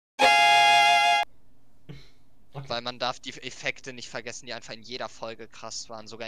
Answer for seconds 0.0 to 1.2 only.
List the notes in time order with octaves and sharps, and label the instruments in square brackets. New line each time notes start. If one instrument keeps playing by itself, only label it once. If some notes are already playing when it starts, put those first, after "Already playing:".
[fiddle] F5 G#5